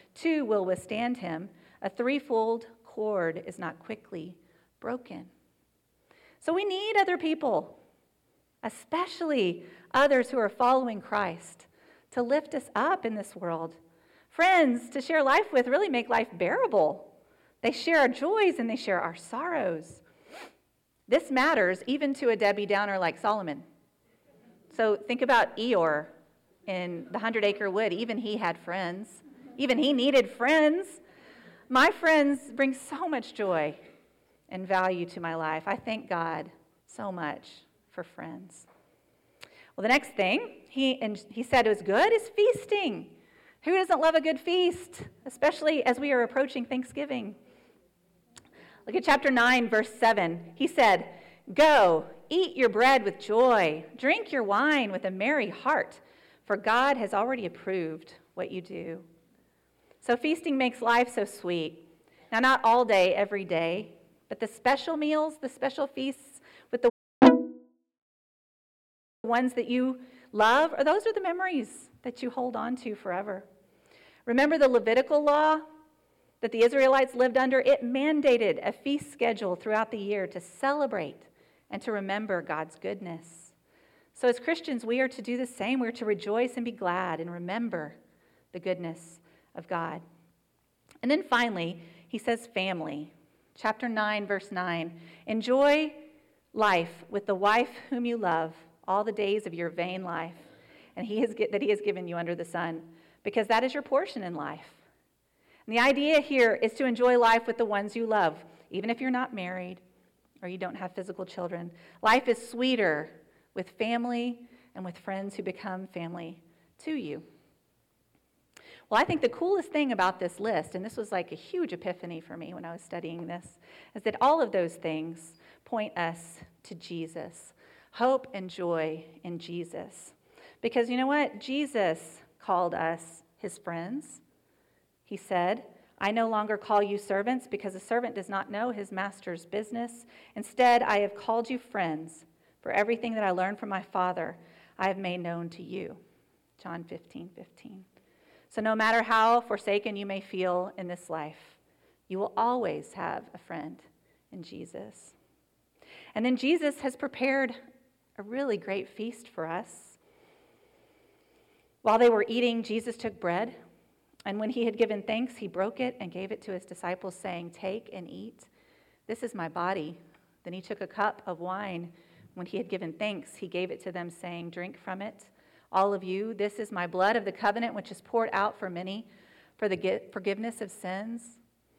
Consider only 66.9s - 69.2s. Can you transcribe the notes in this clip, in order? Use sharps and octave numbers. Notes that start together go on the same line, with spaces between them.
B3 C4 D#4 E4 B4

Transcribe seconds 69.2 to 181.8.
ones that you love, or those are the memories that you hold on to forever. Remember the Levitical law that the Israelites lived under? It mandated a feast schedule throughout the year to celebrate and to remember God's goodness. So, as Christians, we are to do the same. We're to rejoice and be glad and remember the goodness of God. And then finally, he says, family. Chapter 9, verse 9. Enjoy life with the wife whom you love all the days of your vain life and he has, that he has given you under the sun, because that is your portion in life. And the idea here is to enjoy life with the ones you love, even if you're not married or you don't have physical children. Life is sweeter with family and with friends who become family to you. Well, I think the coolest thing about this list, and this was like a huge epiphany for me when I was studying this, is that all of those things point us to Jesus. Hope and joy in Jesus. Because you know what? Jesus called us his friends. He said, I no longer call you servants because a servant does not know his master's business. Instead, I have called you friends, for everything that I learned from my Father, I have made known to you. John 15, 15. So, no matter how forsaken you may feel in this life, you will always have a friend in Jesus. And then Jesus has prepared a really great feast for us. While they were eating, Jesus took bread, and when he had given thanks, he broke it and gave it to his disciples, saying, Take and eat. This is my body. Then he took a cup of wine. When he had given thanks, he gave it to them, saying, Drink from it, all of you. This is my blood of the covenant, which is poured out for many for the forgiveness of sins.